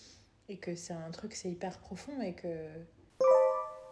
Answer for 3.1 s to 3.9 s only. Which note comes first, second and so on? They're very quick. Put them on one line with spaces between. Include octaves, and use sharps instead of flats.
C5 D6 B5 D#5 A5